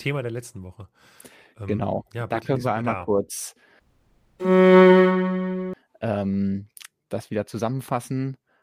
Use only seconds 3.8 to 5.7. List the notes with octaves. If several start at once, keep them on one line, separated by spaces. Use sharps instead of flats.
F#3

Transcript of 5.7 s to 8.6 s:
ähm, das wieder zusammenfassen.